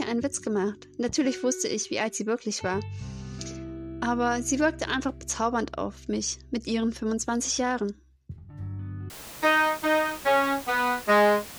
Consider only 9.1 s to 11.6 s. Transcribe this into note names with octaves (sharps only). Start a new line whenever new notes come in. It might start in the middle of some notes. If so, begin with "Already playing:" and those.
D#4
D#4
C#4
B3
G#3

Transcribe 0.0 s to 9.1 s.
einen Witz gemacht. Natürlich wusste ich, wie alt sie wirklich war. Aber sie wirkte einfach bezaubernd auf mich mit ihren 25 Jahren.